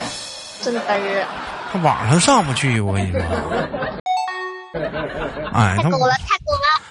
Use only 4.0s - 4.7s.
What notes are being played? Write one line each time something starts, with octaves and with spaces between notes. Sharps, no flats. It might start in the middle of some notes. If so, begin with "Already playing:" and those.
F#5
A5
F#4